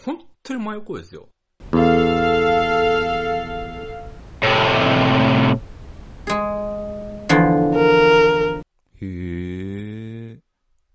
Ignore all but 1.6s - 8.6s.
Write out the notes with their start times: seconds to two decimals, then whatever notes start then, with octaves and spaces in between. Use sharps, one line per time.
1.73 E2 A4 F5
4.43 A2 C3
6.27 G#3 G#4
7.29 E2 D3 F3
7.76 A#4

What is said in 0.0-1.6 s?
本当に真横ですよ。